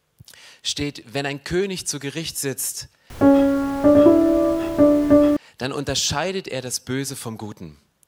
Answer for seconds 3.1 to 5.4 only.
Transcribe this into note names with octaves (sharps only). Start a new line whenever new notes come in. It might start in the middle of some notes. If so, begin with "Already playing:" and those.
C#4
D4
D4
E4
D4
D4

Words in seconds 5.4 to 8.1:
dann unterscheidet er das Böse vom Guten.